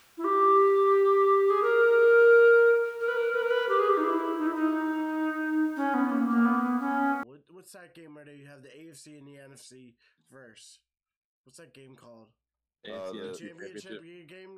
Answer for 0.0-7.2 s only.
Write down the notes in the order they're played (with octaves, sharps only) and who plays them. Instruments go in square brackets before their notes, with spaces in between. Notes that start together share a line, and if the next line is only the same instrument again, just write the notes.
[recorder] E4
G4
G#4
A#4
A#4
B4
A#4
B4
A#4
B4
G4
G#4
G4
D#4
E4
D#4
E4
D#4
C#4
B3
A#3
A#3
B3
C#4